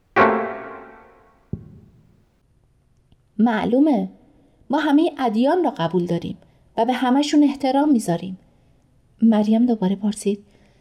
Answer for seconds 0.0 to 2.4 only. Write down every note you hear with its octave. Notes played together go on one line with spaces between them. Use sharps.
A3 A#3 C4 C#4 F#4 G4